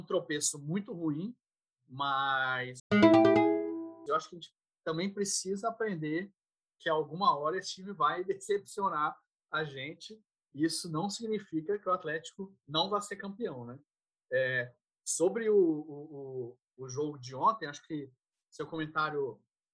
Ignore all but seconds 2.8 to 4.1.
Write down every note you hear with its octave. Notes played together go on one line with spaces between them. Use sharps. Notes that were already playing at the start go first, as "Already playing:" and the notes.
G#3
E4
G4
G4
G#4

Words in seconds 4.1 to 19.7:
eu acho que a gente também precisa aprender que alguma hora esse time vai decepcionar a gente. Isso não significa que o Atlético não vai ser campeão, né? É, sobre o, o, o jogo de ontem, acho que seu comentário